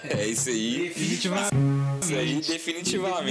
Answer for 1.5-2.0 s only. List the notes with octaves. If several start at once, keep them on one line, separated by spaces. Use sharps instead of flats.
C#3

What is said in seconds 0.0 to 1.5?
É isso aí. Definitivamente.